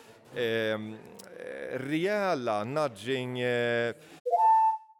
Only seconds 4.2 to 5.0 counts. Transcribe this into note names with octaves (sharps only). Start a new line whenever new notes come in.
B4
F5
A5